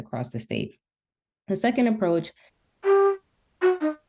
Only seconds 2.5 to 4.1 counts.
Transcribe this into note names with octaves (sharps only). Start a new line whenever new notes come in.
G4
F#4
D#4